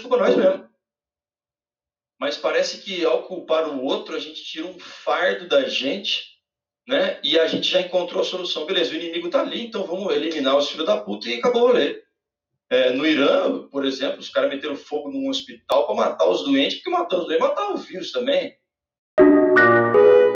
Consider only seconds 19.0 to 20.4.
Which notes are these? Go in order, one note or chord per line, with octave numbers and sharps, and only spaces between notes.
D4 F#4 D#5
A#2 D6 F#6 A#6
G#4 B4